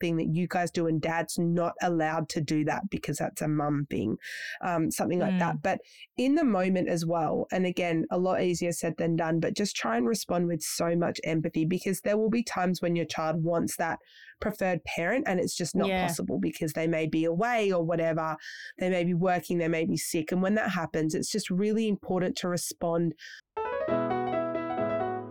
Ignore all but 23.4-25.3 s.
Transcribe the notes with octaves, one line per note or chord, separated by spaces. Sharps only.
A4
B4
C#5
D#5
B2 G#3 B3 E4 E5
F#4 F#5
F#5
E4 E5
E4 E5
F#5
A2 G#3 B3 E4 E5
E5
F#4 F#5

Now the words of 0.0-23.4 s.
thing that you guys do, and dad's not allowed to do that because that's a mum thing, um, something like mm. that. But in the moment as well, and again, a lot easier said than done, but just try and respond with so much empathy because there will be times when your child wants that preferred parent and it's just not yeah. possible because they may be away or whatever. They may be working, they may be sick. And when that happens, it's just really important to respond